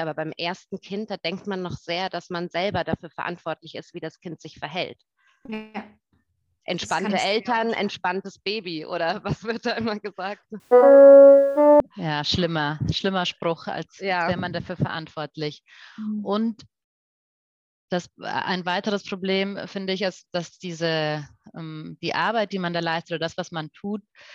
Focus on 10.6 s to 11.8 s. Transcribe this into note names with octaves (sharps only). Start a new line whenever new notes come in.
B3
C#4
D4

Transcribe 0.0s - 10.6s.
Aber beim ersten Kind, da denkt man noch sehr, dass man selber dafür verantwortlich ist, wie das Kind sich verhält. Ja entspannte Eltern, entspanntes Baby oder was wird da immer gesagt?